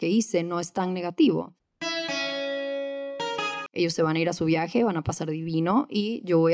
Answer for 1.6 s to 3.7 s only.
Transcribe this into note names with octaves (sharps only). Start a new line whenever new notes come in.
E4
C#4
A#4
G#4